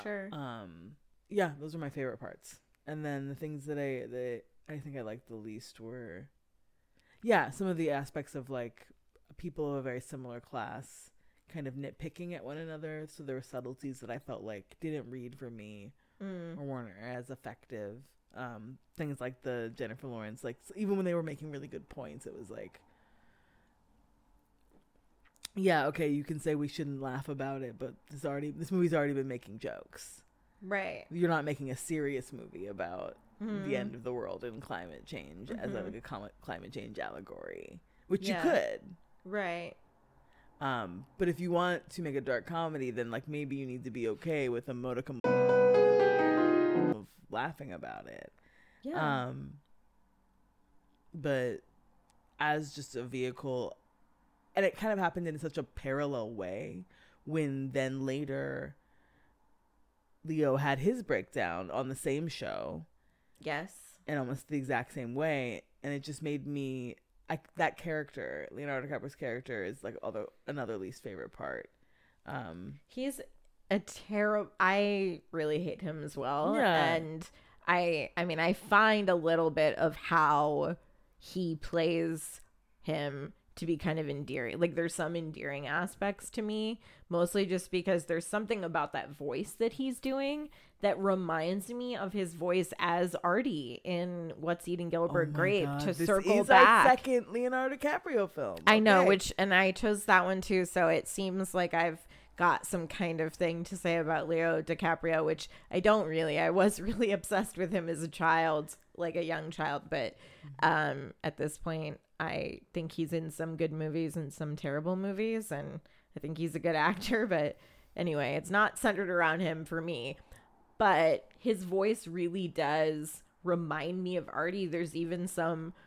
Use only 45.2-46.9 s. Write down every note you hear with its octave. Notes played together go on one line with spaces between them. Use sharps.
C3 G3 B3 B4
B4
G#4
G4
D#4
F4
D3 F3 B3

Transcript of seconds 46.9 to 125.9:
of laughing about it. yeah Um, but as just a vehicle, and it kind of happened in such a parallel way when then later Leo had his breakdown on the same show yes in almost the exact same way, and it just made me. I, that character, Leonardo DiCaprio's character, is like although another least favorite part. Um, he's a terrible i really hate him as well Yeah. and i i mean i find a little bit of how he plays him to be kind of endearing. Like there's some endearing aspects to me, mostly just because there's something about that voice that he's doing that reminds me of his voice as Artie in What's Eating Gilbert Oh Grape God, to this circle is our back. second Leonardo DiCaprio film. I know, which and I chose that one too, so it seems like I've got some kind of thing to say about Leo DiCaprio, which I don't really. I was really obsessed with him as a child, like a young child, but um at this point I think he's in some good movies and some terrible movies and I think he's a good actor, but anyway, it's not centered around him for me. But his voice really does remind me of Artie. There's even some